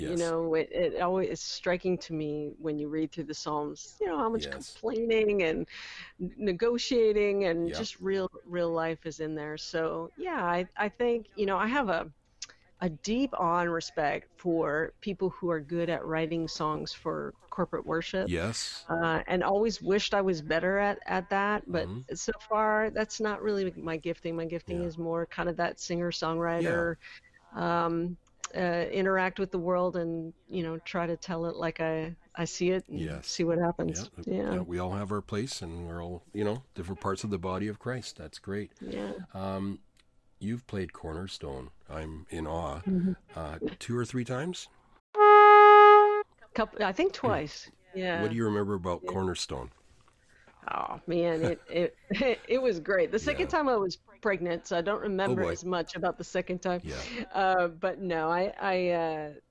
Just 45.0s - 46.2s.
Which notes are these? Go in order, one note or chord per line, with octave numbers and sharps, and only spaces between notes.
G#4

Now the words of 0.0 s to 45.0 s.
You know, it, it always is striking to me when you read through the Psalms. You know how much Yes. complaining and negotiating and Yeah. just real real life is in there. So yeah, I I think you know I have a a deep awe and respect for people who are good at writing songs for corporate worship Yes. uh, and always wished I was better at, at that. But so far, that's not really my gifting. My gifting Mm-hmm. Yeah. is more kind of that singer songwriter, um, uh, interact with the world, and you know try to tell it like I I see it and Yes. see what happens. Yeah, Yeah, yeah, we all have our place, and we're all, you know, different parts of the body of Christ. That's great. yeah. You've played Cornerstone. I'm in awe. Mm-hmm. Uh, two or three times.